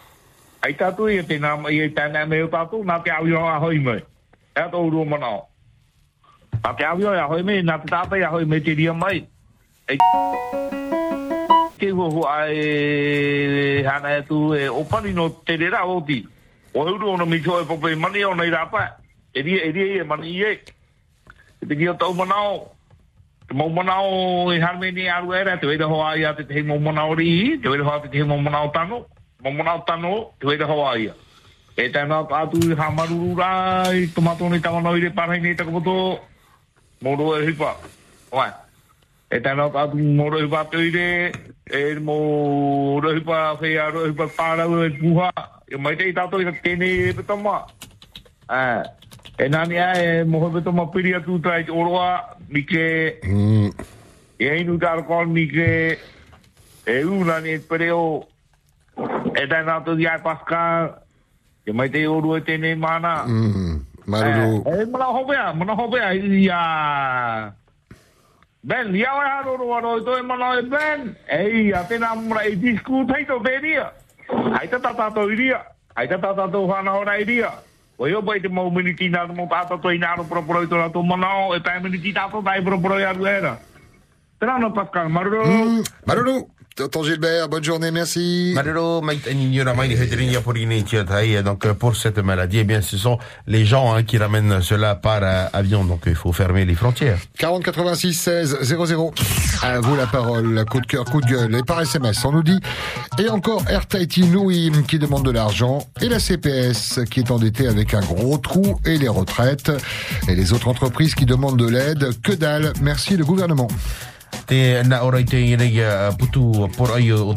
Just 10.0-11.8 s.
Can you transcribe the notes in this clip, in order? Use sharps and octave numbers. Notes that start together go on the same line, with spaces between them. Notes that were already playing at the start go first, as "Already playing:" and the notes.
Already playing: F#5 A#5
C#4
B4
C#4
C#4
E4
C#4
E4
E4 B5